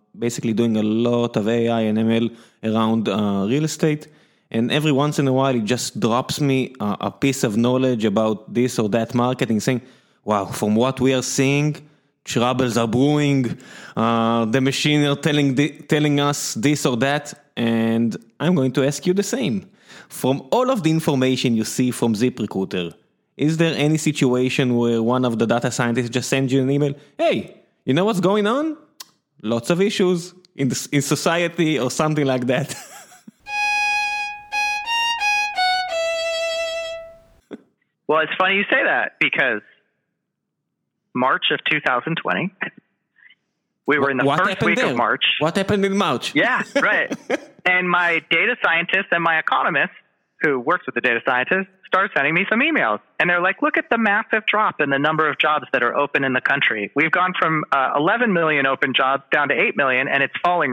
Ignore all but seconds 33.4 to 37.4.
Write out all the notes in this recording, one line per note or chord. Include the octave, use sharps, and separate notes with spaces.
G#5
G#5
A#5
G#5
F#5
E5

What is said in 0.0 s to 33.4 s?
basically doing a lot of AI and ML around uh, real estate. And every once in a while, it just drops me a piece of knowledge about this or that marketing, saying, "Wow, from what we are seeing." troubles are brewing, uh, the machine are telling, the, telling us this or that, and I'm going to ask you the same. From all of the information you see from ZipRecruiter, is there any situation where one of the data scientists just sends you an email? Hey, you know what's going on? Lots of issues in, the, in society or something like that.